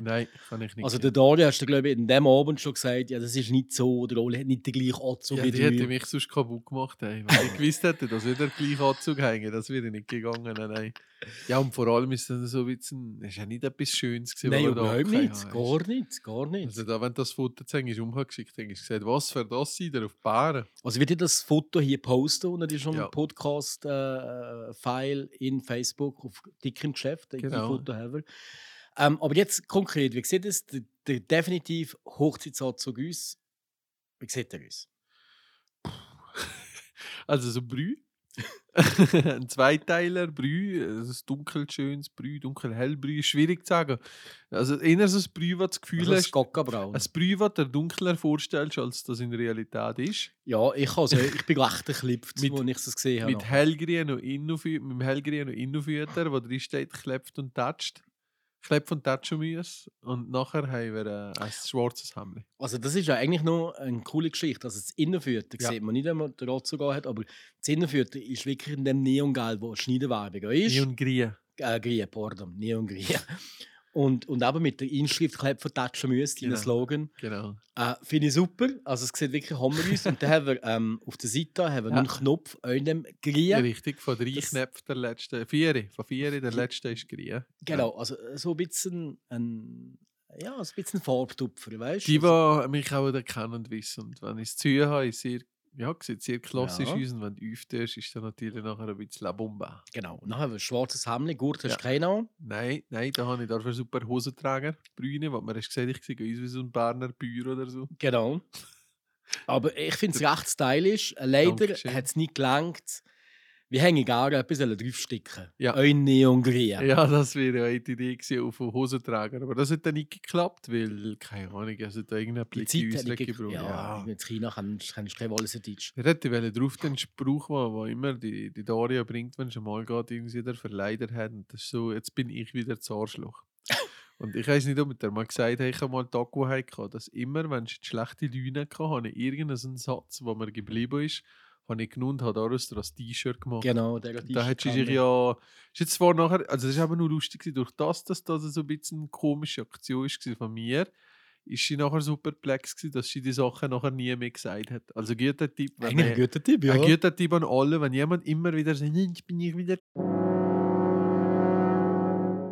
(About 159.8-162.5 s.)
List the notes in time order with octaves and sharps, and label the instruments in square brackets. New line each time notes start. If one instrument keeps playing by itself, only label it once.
[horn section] G#2 C#3 E3 F#3